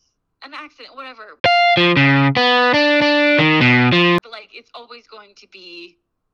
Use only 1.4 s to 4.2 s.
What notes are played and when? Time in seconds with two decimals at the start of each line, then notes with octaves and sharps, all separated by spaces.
1.46 F5
1.77 F3
1.97 C#3
2.37 B3
2.74 D4
3.02 D4
3.39 D#3
3.61 B2
3.92 F3